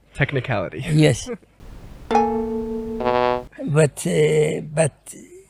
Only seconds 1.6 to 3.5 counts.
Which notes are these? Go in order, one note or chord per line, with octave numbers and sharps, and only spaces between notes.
A#3 A4 F5 G#5
B2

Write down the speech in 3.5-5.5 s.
but uh, but